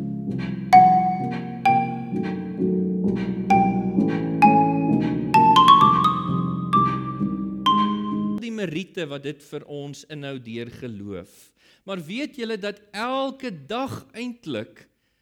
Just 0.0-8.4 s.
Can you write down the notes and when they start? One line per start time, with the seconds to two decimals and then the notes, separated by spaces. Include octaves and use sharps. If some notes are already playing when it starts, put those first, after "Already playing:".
Already playing: C#2 C#3 F3
0.27 C2 C3 F3
0.73 C2 C3 F3 F#5
1.19 C3 F3 A#3
1.65 C3 F3 A#3 G5
2.12 F#2 D#3 F#3 A3
2.58 F#2 D#3 F#3 A3
3.04 C2 B2 F#3
3.50 C2 B2 F#3 G5
3.96 A2 E3 A3 C#4
4.42 A2 E3 A3 C#4 G#5
4.88 D2 C3 F3 A#3 D#4
5.34 D2 C3 F3 A#3 D#4 A5
5.56 C6
5.68 C#6
5.81 F2 C3 D#3 G3 D6
6.04 D#6
6.27 F2 C3 D#3 G3
6.73 C2 C3 D#3 G3 D6
7.20 C2 C3 D#3 G3
7.66 G#2 D#3 G#3 C6
8.11 G#2 D#3 G#3